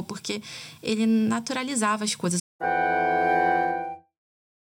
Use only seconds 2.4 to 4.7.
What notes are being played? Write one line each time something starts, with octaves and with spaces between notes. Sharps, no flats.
F2 E3 F#5 G5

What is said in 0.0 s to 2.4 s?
porque ele naturalizava as coisas.